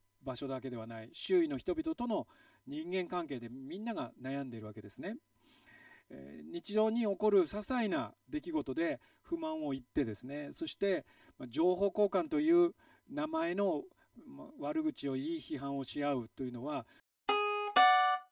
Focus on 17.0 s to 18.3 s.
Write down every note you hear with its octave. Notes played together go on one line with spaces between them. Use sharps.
G#4
D5 F#5